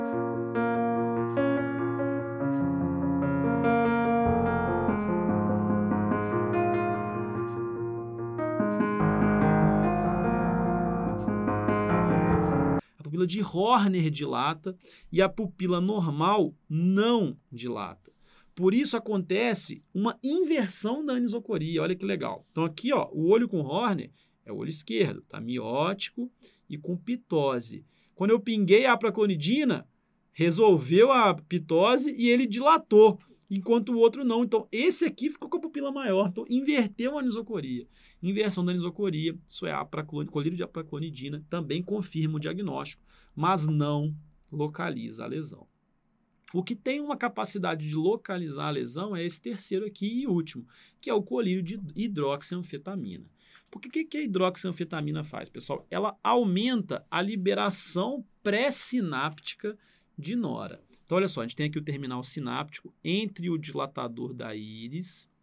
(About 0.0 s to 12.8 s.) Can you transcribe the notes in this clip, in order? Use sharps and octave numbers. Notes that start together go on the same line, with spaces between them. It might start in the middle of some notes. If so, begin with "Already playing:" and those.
Already playing: A#3 C#4
A#2
A#2
A#3
A#3
A#2
A#2
C#4
C#4
A#2
C#4
C#4
C#3
F2
F2
C#3
C#3
A#3
A#3
A#3
A#3
F1
A#3
F3
G#3
F3
G#2
G#2
G#3
G#2
G#3
A#2
F4
F4
F4
A#2
A#2
A#2
A#2
A#2
A#2
D#4
G#3
G#3
G#1
G#3
D#3
G#1
F4
A#1
A#3
A#1
F4
A#2
G#2
G#3
G#2
G#3
A#1
D#3
F1
C#3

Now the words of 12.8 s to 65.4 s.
A pupila de Horner dilata e a pupila normal não dilata. Por isso acontece uma inversão da anisocoria. Olha que legal. Então aqui, ó, o olho com Horner é o olho esquerdo, tá miótico e com pitose. Quando eu pinguei a apraclonidina, resolveu a pitose e ele dilatou, enquanto o outro não. Então esse aqui ficou com a pupila maior, então inverteu a anisocoria. Inversão da anisocoria, isso é colírio de apraclonidina, também confirma o diagnóstico, mas não localiza a lesão. O que tem uma capacidade de localizar a lesão é esse terceiro aqui e último, que é o colírio de hidroxianfetamina. Por que, que a hidroxianfetamina faz, pessoal? Ela aumenta a liberação pré-sináptica de nora. Então, olha só, a gente tem aqui o terminal sináptico entre o dilatador da íris,